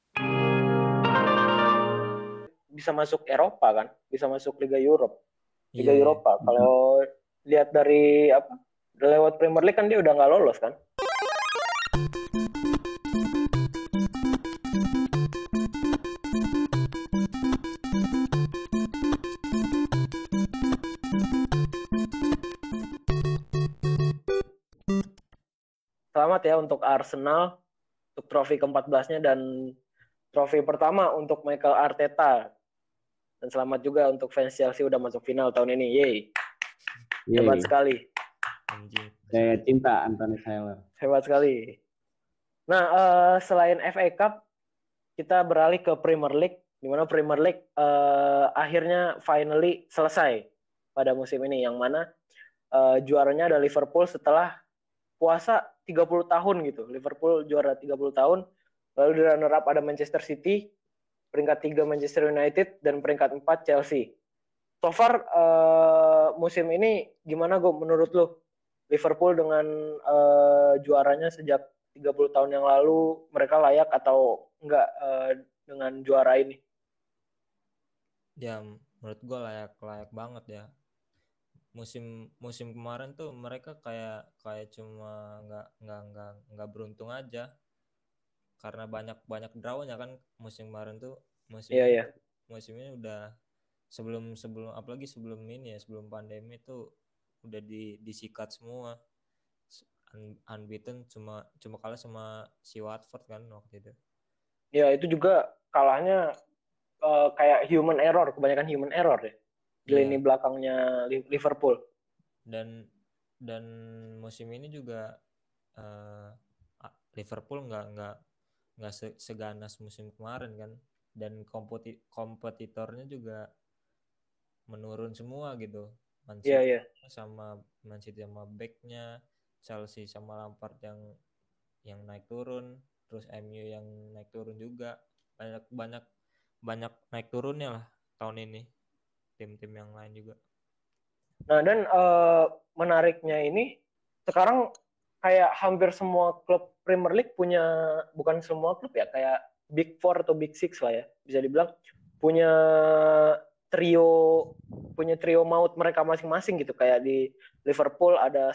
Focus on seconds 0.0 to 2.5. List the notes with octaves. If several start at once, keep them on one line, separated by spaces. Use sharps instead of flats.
C3 D#3 G3 A#3 G#4 G#5
A#2 G#3 D#4 A#4 A#5
C5 C6
D5 D6
C5 C6
A#4 A#5
D5 D6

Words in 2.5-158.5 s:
bisa masuk Eropa kan, bisa masuk Liga Europe, Liga Iya, Eropa. Kalau lihat dari apa? Lewat Premier League kan dia udah nggak lolos kan? Selamat ya untuk Arsenal untuk trofi ke-14-nya dan trofi pertama untuk Michael Arteta. Dan selamat juga untuk fans Chelsea udah masuk final tahun ini. Yeay, Yeay. hebat sekali. Saya cinta Anthony Taylor. Hebat sekali. Nah, eh, selain FA Cup, kita beralih ke Premier League, di mana Premier League eh, akhirnya finally selesai pada musim ini, yang mana eh, juaranya ada Liverpool setelah puasa 30 tahun gitu. Liverpool juara 30 tahun, lalu di runner up ada Manchester City, peringkat 3 Manchester United, dan peringkat 4 Chelsea. So far, eh, musim ini gimana gue menurut lo? Liverpool dengan eh, juaranya sejak 30 tahun yang lalu mereka layak atau enggak eh, dengan juara ini? Ya menurut gua layak layak banget ya. Musim musim kemarin tuh mereka kayak kayak cuma nggak nggak nggak nggak beruntung aja. Karena banyak banyak drawnya kan musim kemarin tuh musim Iya, iya. musim ini udah sebelum sebelum apalagi sebelum ini ya sebelum pandemi tuh udah di disikat semua Un- unbeaten cuma cuma kalah sama si Watford kan waktu itu Ya itu juga kalahnya eh, kayak human error, kebanyakan human error ya di Iya. lini belakangnya Li- Liverpool. dan dan musim ini juga eh, a- Liverpool nggak nggak nggak se- seganas musim kemarin kan dan kompeti kompetitornya juga menurun semua gitu Man Iya City iya. sama Man City sama backnya Chelsea sama Lampard yang yang naik turun terus MU yang naik turun juga banyak banyak banyak naik turunnya lah tahun ini tim-tim yang lain juga Nah dan eh, menariknya ini sekarang kayak hampir semua klub Premier League punya bukan semua klub ya kayak Big Four atau Big Six lah ya bisa dibilang punya trio punya trio maut mereka masing-masing gitu kayak di Liverpool ada